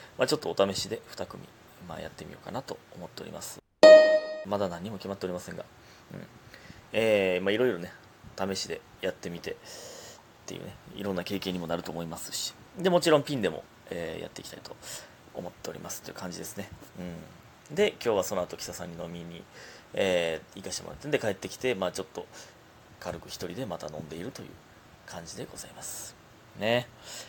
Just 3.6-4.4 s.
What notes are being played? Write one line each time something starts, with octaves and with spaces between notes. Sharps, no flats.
D#5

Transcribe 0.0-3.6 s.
まあちょっとお試しで2組、まあやってみようかなと思っております。